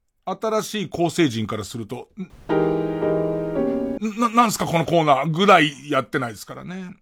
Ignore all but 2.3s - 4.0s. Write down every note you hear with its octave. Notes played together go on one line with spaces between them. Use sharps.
E3 G#3 D#4 G4 A#4
E3 G#3 D#4 G4 A#4
B2 A#3 C#4 G4 C#5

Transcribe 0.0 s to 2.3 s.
新しい構成人からすると、